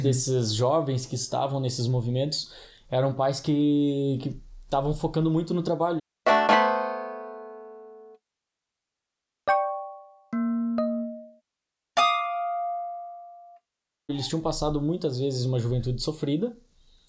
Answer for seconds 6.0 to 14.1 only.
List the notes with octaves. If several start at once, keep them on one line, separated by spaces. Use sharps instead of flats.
A3 C#4 D4 F#4 E5
A3 B3 C5 C#5 B5
D5 G5 C#6
A#3
D#5
F5 D6 D#6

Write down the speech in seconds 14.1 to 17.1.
Eles tinham passado muitas vezes uma juventude sofrida.